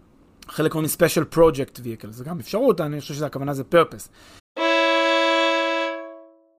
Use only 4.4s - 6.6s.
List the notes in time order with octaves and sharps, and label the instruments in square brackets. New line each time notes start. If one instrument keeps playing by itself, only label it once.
[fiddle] E4 C#5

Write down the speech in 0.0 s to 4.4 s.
חלק קוראים Special Project Vehicle, זה גם אפשרות, אני חושב שהכוונה זה Purpose.